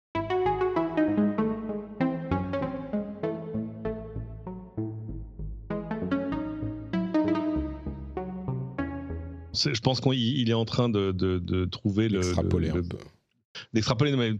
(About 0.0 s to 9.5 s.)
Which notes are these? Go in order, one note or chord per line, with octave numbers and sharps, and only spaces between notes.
G#1 E4
F#4
G#1 G#4
F#4
E3 E4
D#4
G#2
G#3
G#1 A3
G#3
E3 C4
F#2 C#4
C#4
A1 C4
G#3
E3 A3
A2
A1 A3
A1
F#3
A2
G#1
G#1
E3 G#3
A3
F#2
C#4
A1 D#4
A1
F#3 E4
D#4
G#2 E4
D#4
C#2
C#2
F#3
C3
E2 C#4
E2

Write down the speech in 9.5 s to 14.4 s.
je pense qu'il est en train de, de, de trouver trouver le, d'extrapoler,